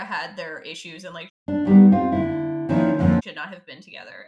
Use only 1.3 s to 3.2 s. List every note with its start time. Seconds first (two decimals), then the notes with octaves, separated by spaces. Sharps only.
1.48 D4
1.65 D#3 G3 B3
1.92 C4 F4
2.12 D3 E4
2.69 D#3 F3 A#3 C#4 D4 E4
2.99 F2 D3 F3 A#3 C#4